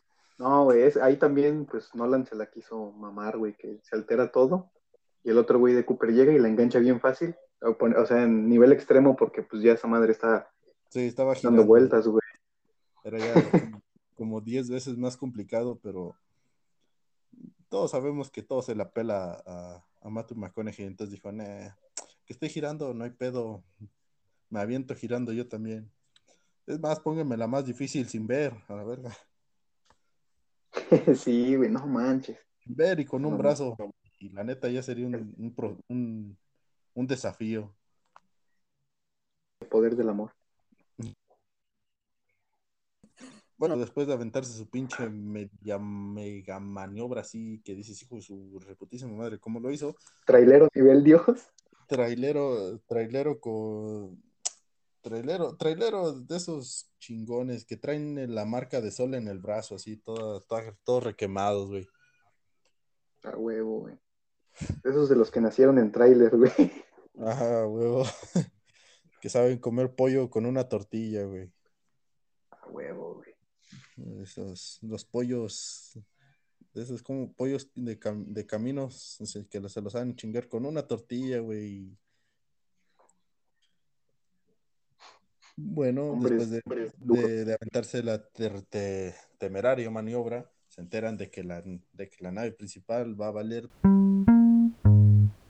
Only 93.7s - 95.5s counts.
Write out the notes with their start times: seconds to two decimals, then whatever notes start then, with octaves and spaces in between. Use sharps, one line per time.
93.84 G3
94.28 A#3
94.85 G#2